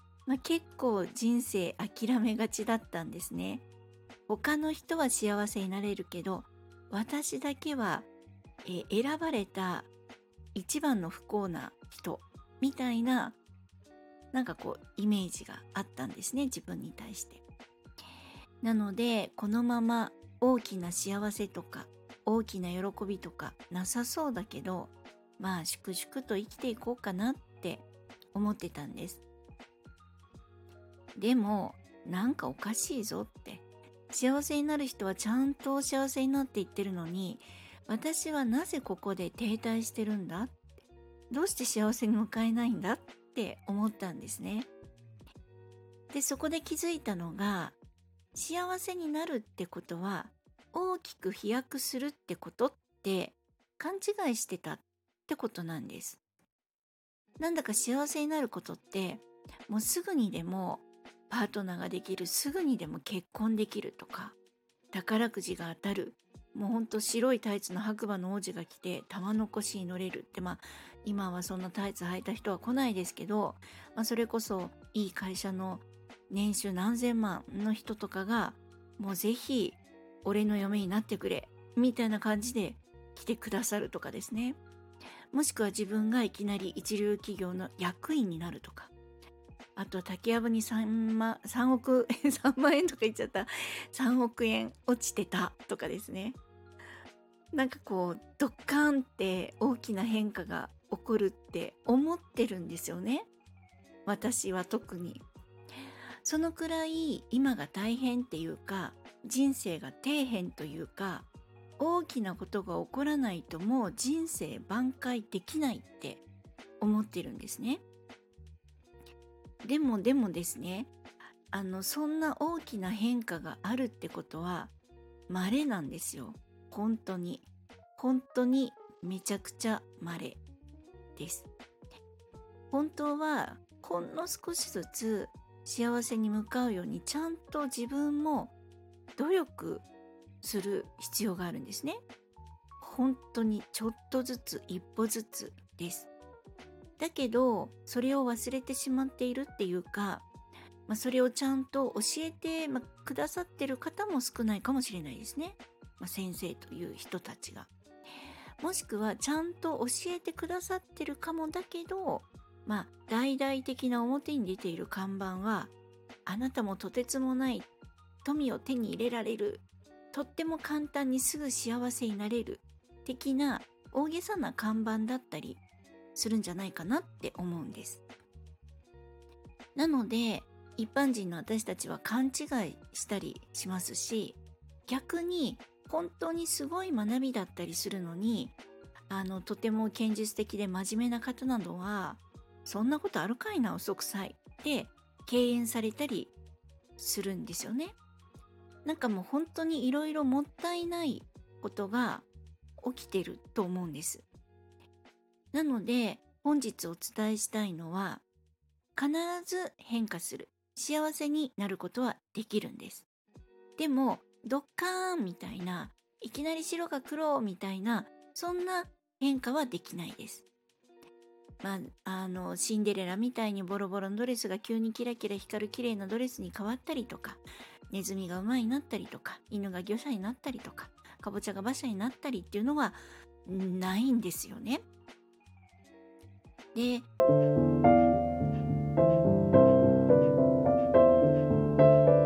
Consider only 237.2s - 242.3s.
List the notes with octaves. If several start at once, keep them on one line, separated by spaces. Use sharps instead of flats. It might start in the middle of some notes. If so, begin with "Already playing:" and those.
Already playing: C5 E5
D3
E2
E2 D5 F5
E2
D2
D2
E3 C5 E5
G2
C2 C5 E5
C2
D3 B4 D5
F2 C5 E5
E2 D5 F5
E2 C5 E5
D3
D2
D3 C5 E5
B4 D5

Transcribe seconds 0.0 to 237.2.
まあ、結構人生諦めがちだったんですね。他の人は幸せになれるけど、私だけは、えー、選ばれた一番の不幸な人みたいな、なんかこう、イメージがあったんですね、自分に対して。なので、このまま大きな幸せとか大きな喜びとかなさそうだけど、まあ粛々と生きていこうかなって思ってたんです。でも、なんかおかしいぞって。幸せになる人はちゃんと幸せになっていってるのに、私はなぜここで停滞してるんだってどうして幸せに迎えないんだって思ったんですね。で、そこで気づいたのが、幸せになるってことは大きく飛躍するってことって勘違いしてたってことなんです。なんだか幸せになることってもうすぐにでもパートナーができるすぐにでも結婚できるとか宝くじが当たるもうほんと白いタイツの白馬の王子が来て玉の腰に乗れるってまあ今はそんなタイツ履いた人は来ないですけど、まあ、それこそいい会社の年収何千万の人とかがもうぜひ俺の嫁になってくれ、みたいな感じで来てくださるとかですね。もしくは自分がいきなり一流企業の役員になるとか。あとは竹やぶに 3, 万3億、 3万円とか言っちゃった。3億円落ちてたとかですね。なんかこう、ドッカーンって大きな変化が起こるって思ってるんですよね。私は特に。そのくらい今が大変っていうか、人生が底辺というか大きなことが起こらないともう人生挽回できないって思ってるんですね。でもでもですねあのそんな大きな変化があるってことは稀なんですよ。本当に。本当にめちゃくちゃ稀です。本当はほんの少しずつ幸せに向かうようにちゃんと自分も努力する必要があるんですね。本当にちょっとずつ一歩ずつです。だけど、それを忘れてしまっているっていうか、まあ、それをちゃんと教えて、まあ、くださってる方も少ないかもしれないですね。まあ、先生という人たちが。もしくはちゃんと教えてくださってるかもだけど、まあ、大々的な表に出ている看板は、あなたもとてつもない富を手に入れられるとっても簡単にすぐ幸せになれる的な大げさな看板だったりするんじゃないかなって思うんです。なので一般人の私たちは勘違いしたりしますし逆に本当にすごい学びだったりするのにあのとても堅実的で真面目な方などはそんなことあるかいな遅くさいって敬遠されたりするんですよね。なんかもう本当にいろいろもったいないことが起きてると思うんです。なので、本日お伝えしたいのは、必ず変化する、幸せになることはできるんです。でも、ドッカーンみたいな、いきなり白が黒みたいな、そんな変化はできないです。まあ、あの、シンデレラみたいにボロボロのドレスが急にキラキラ光る綺麗なドレスに変わったりとか、ネズミが馬になったりとか、犬が魚車になったりとか、かぼちゃが馬車になったりっていうのはないんですよね。で、